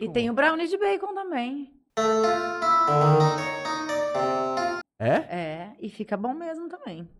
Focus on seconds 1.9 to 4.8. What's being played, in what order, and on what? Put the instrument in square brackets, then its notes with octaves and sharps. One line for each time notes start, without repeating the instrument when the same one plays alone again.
[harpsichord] A3
F4
E4
D3
D#3
D#4
C#5
D#4
D5
C3
F4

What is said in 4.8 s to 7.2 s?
É? É, e fica bom mesmo também.